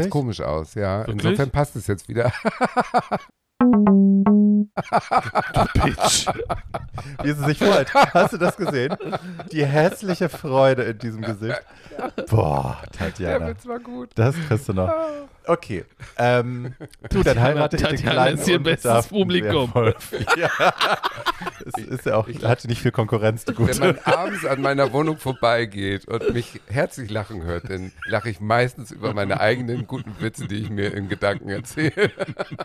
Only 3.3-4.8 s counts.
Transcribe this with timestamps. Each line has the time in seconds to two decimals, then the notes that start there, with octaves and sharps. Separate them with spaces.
3.61 B3
3.73 G#3
3.87 G3
4.26 G#3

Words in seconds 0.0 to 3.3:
ganz komisch aus, ja. Wirklich? Insofern passt es jetzt wieder.